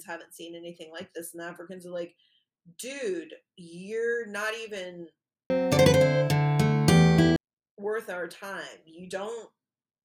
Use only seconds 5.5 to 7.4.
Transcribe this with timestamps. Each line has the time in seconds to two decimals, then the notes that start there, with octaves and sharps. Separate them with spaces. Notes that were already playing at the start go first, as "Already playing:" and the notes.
Already playing: F#3 C4
5.72 D3 D5
5.79 C5
5.86 B4
5.94 C5
6.01 E4
6.30 D3
6.59 A3
6.88 E2 G4
7.18 E4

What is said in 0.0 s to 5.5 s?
haven't seen anything like this. And Africans are like, dude, you're not even